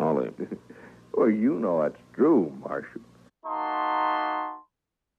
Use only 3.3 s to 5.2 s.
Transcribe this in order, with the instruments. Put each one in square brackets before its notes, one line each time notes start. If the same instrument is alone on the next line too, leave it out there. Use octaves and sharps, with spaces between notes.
[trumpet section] A#3 D#4 F#4 A5 B5 C6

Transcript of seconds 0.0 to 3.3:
Ollie. well, you know that's true, Marshal.